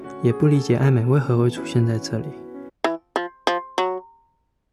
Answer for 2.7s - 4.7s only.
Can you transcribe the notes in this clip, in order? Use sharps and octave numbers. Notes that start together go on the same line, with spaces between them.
E3
F3
F3
F#3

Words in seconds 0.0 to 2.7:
也不理解爱美为何会出现在这里。